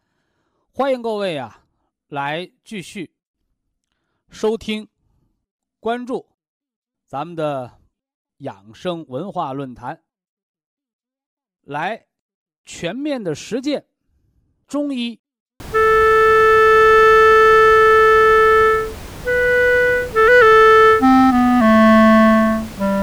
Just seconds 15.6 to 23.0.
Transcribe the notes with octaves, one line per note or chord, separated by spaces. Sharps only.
A4
B4
A4
B4
A4
C4
B3
A3
G3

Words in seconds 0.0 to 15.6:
欢迎各位啊，来继续收听、关注咱们的养生文化论坛，来全面的实践中医